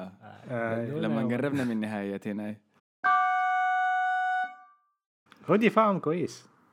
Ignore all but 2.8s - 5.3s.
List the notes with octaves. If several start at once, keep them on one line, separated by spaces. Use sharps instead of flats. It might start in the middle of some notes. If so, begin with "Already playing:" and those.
F#5 D6 G6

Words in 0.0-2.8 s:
آه، لما قربنا من نهايتين هاي